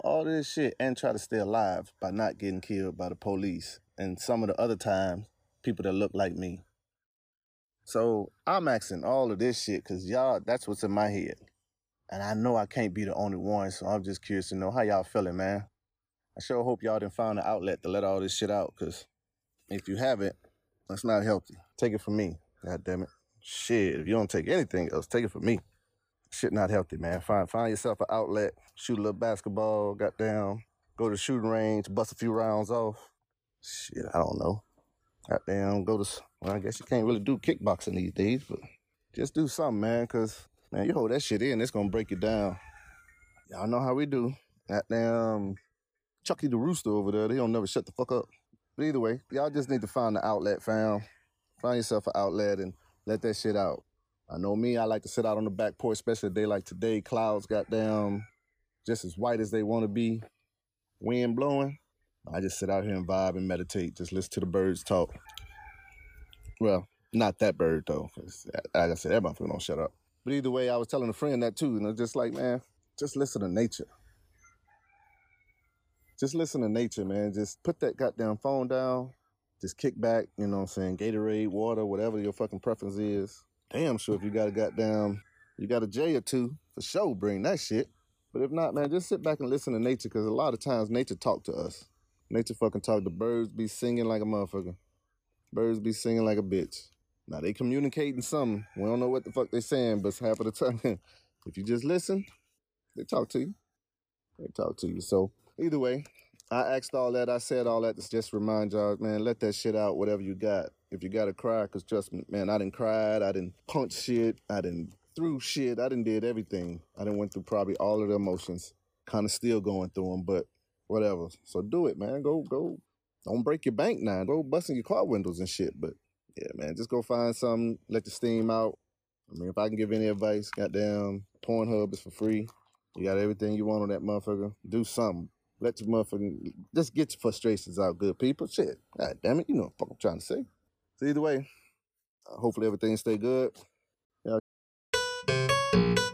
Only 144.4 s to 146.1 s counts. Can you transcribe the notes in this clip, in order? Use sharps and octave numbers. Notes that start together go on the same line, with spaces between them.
B4
C3
C#5
A#1
B4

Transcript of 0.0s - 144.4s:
all this shit and try to stay alive by not getting killed by the police and some of the other times people that look like me. So I'm asking all of this shit because y'all, that's what's in my head. And I know I can't be the only one, so I'm just curious to know how y'all feeling, man. I sure hope y'all didn't find an outlet to let all this shit out because if you haven't, that's not healthy. Take it from me. God damn it. Shit, if you don't take anything else, take it from me shit not healthy, man. Find find yourself an outlet, shoot a little basketball, got down, go to shooting range, bust a few rounds off. Shit, I don't know. Goddamn, go to well, I guess you can't really do kickboxing these days, but just do something, man, cause man, you hold that shit in, it's gonna break you down. Y'all know how we do. That damn Chucky the Rooster over there, they don't never shut the fuck up. But either way, y'all just need to find the outlet, fam. Find yourself an outlet and let that shit out. I know me, I like to sit out on the back porch, especially a day like today. Clouds got down just as white as they want to be, wind blowing. I just sit out here and vibe and meditate, just listen to the birds talk. Well, not that bird though. Cause like I said, that motherfucker don't shut up. But either way, I was telling a friend that too, and it's just like, man, just listen to nature. Just listen to nature, man. Just put that goddamn phone down. Just kick back, you know what I'm saying? Gatorade, water, whatever your fucking preference is damn sure if you got a goddamn, you got a J or two, for sure bring that shit. But if not, man, just sit back and listen to nature because a lot of times nature talk to us. Nature fucking talk. The birds be singing like a motherfucker. Birds be singing like a bitch. Now they communicating something. We don't know what the fuck they saying, but half of the time, if you just listen, they talk to you. They talk to you. So either way, I asked all that. I said all that to just remind y'all, man, let that shit out, whatever you got if you gotta cry, because trust me, man, I didn't cry, I didn't punch shit, I didn't threw shit, I didn't did everything. I didn't went through probably all of the emotions, kind of still going through them, but whatever. So do it, man. Go, go. Don't break your bank now. Go busting your car windows and shit. But yeah, man, just go find something, let the steam out. I mean, if I can give any advice, goddamn, Pornhub is for free. You got everything you want on that motherfucker. Do something. Let your motherfucker just get your frustrations out, good people. Shit. God damn it. You know what fuck I'm trying to say. So either way, uh, hopefully everything stay good. Y'all